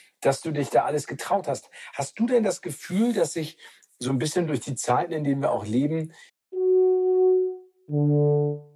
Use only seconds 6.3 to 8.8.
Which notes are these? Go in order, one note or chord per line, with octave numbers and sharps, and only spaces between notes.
F#4
D3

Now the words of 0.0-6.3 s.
dass du dich da alles getraut hast. Hast du denn das Gefühl, dass sich so ein bisschen durch die Zeiten, in denen wir auch leben,